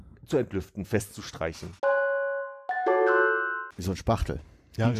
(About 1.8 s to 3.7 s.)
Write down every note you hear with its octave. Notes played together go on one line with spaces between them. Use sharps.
C#5 G#5 C6 F#6
F#5 A6
F4 F#4 A4 C#5 A5 D6
C6 E6 F#6 G6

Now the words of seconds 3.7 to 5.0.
Wie so ein Spachtel. Ja, Ja, genau.